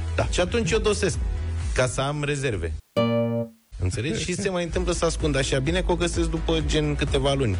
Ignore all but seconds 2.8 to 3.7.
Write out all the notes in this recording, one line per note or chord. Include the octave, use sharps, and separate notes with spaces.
A#2 D5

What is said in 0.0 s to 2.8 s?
Da. Și atunci eu dosesc ca să am rezerve.